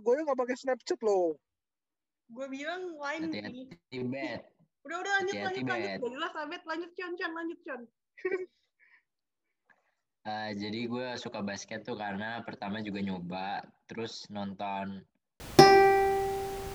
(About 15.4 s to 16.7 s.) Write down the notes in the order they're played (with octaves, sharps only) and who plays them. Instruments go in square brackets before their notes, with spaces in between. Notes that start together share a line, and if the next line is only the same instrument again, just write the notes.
[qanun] G4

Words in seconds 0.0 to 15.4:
gue nggak pakai Snapchat loh. Gue bilang lain sih. Hati-hati, Bet. Udah udah lanjut lanjut lanjut. Gak jelas Abed lanjut Con Con lanjut Con. Eh, jadi gue suka basket tuh karena pertama juga nyoba, terus nonton